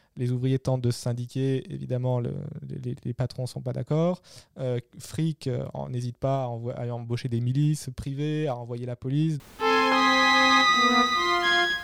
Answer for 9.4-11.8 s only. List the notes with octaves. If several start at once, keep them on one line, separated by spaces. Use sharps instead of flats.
C4 A4 G#5 C6
D#6 B6
A#3 B3
F4 C6
G#6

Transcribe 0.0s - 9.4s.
Les ouvriers tentent de se syndiquer, évidemment, le, les, les, patrons ne sont pas d'accord. Fric n'hésite pas à, à, embaucher des milices privées, à envoyer la police.